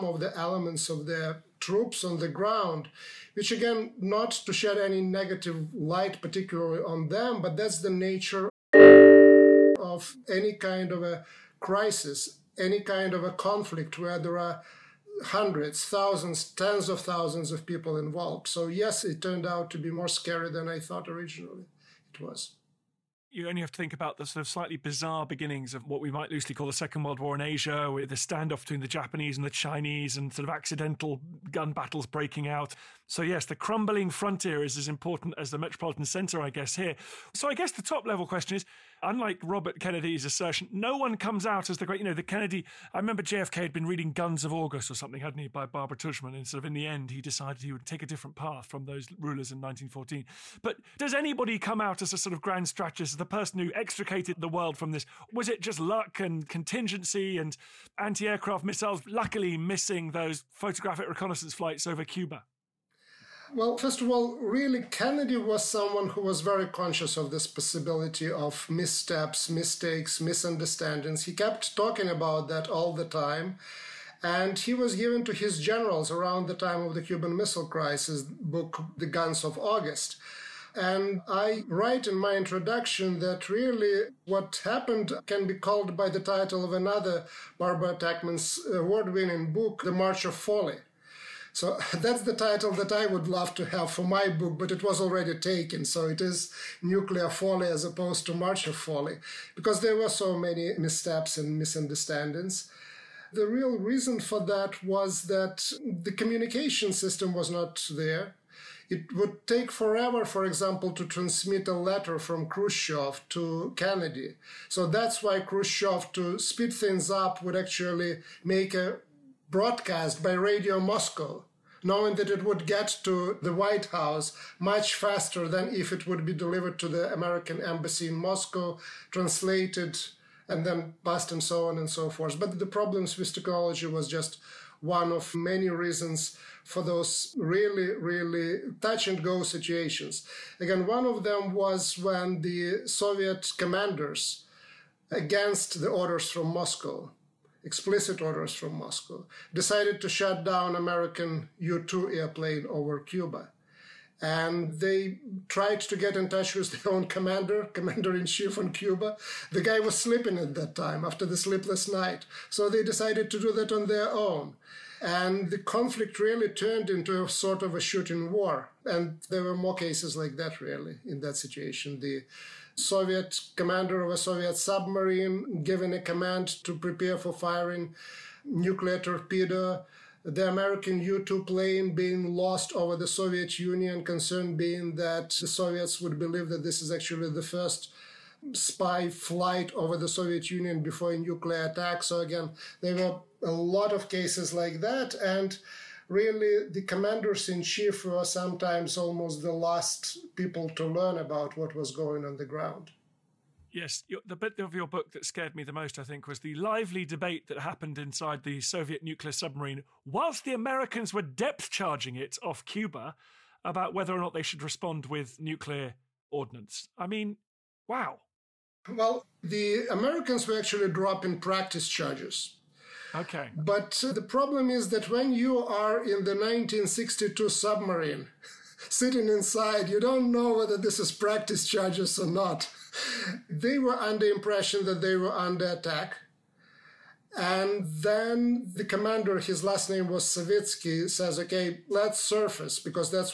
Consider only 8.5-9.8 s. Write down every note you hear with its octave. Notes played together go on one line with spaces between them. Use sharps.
D4 G4 A4 D5 A#6